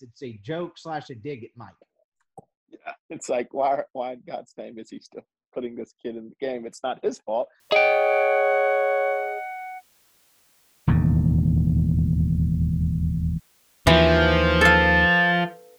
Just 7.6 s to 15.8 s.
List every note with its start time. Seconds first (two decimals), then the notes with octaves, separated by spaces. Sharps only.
7.72 G#4 C#5 D#5 F#5 G5
10.87 E1 D#2 A2
13.87 D#2 E3 F3
14.61 A4 F5 A5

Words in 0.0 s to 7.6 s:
It's a joke slash a dig at Mike. Yeah, it's like why why in God's name is he still putting this kid in the game? It's not his fault.